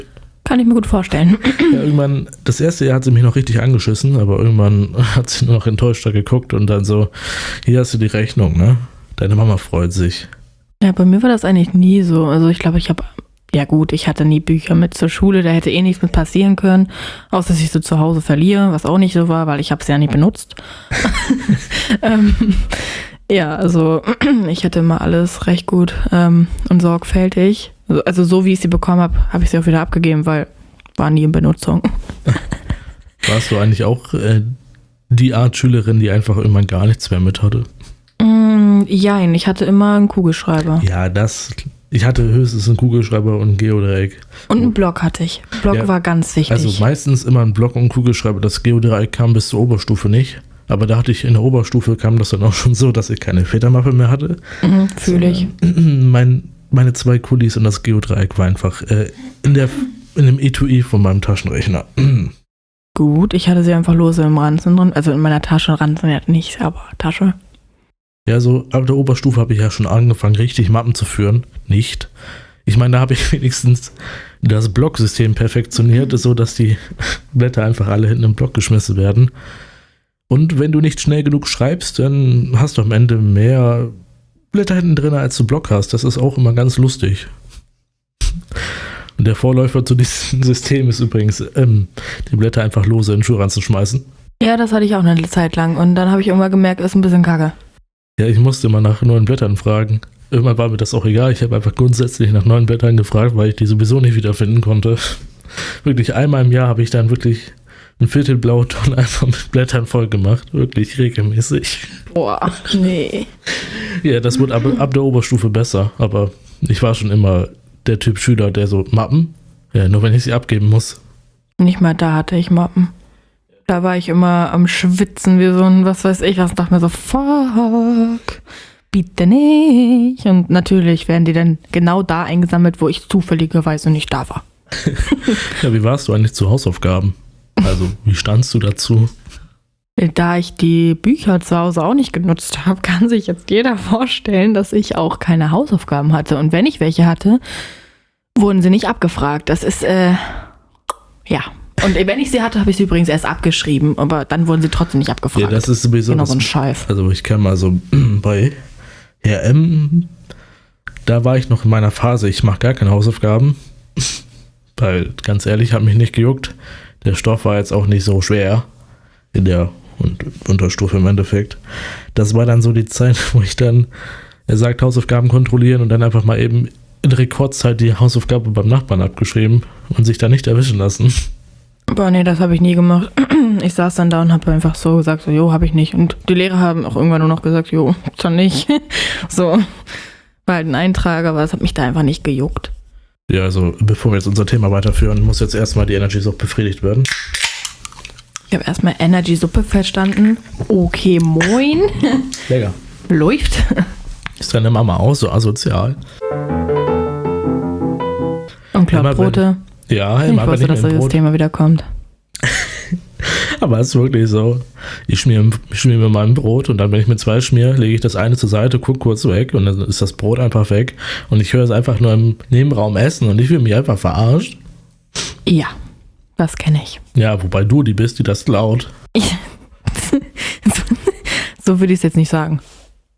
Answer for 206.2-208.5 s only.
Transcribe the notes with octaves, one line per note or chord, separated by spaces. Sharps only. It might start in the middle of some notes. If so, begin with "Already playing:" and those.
Already playing: A4 C5
D3
E2
D3
B4
E2 A4
D3
F2 A4
C3 E3
F2
C3 E3
F2 B4
C3 E3